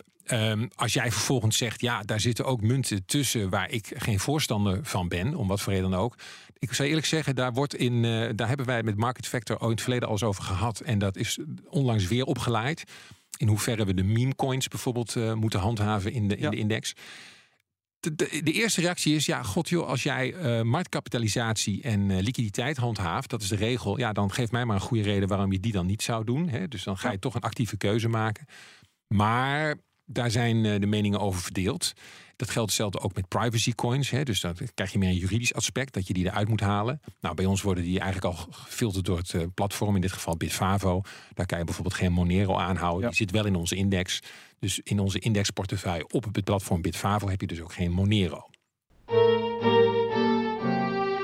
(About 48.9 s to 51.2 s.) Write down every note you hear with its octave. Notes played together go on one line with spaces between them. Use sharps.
A2 A3 A#4
A2 G3 A#3 A#4
A#2 G3 A#3 A4
C3 F#3 A#3 G4